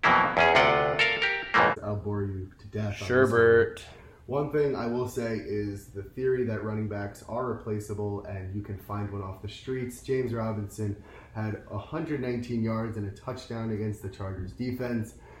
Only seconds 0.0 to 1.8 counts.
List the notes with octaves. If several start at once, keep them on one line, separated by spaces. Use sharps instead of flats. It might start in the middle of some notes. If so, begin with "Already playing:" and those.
F2 B2 E3 F#3 A#3 E4
E2 C#4 G#4
D2 C3 F4 F#5 G5
A4 A#4 F5
G4 A#4
B1 F2 G#2 E3 A3 A#3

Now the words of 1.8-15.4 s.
I'll bore you to death. Sherbert. this one. Thing I will say is the theory that running backs are replaceable and you can find one off the streets. James Robinson had 119 yards and a touchdown against the Chargers defense.